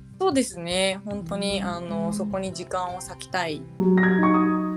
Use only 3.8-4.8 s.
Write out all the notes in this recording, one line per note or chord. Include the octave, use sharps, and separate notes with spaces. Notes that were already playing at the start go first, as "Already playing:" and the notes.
Already playing: F#3
A#6
G#6
D#4 C#6
D#6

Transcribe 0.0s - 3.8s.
そうですね。本当にあうん。のそこに時間を割きたい